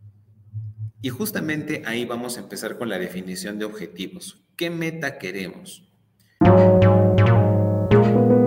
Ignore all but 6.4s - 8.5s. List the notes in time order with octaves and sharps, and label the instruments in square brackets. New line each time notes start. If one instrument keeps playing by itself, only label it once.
[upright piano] F3
[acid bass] G#2 [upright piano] F#3
[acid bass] G#2
G#2
A#2
G#2
[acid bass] A#2 [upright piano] G#3
[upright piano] B3
B3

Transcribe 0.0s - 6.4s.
Y justamente ahí vamos a empezar con la definición de objetivos. ¿Qué meta queremos?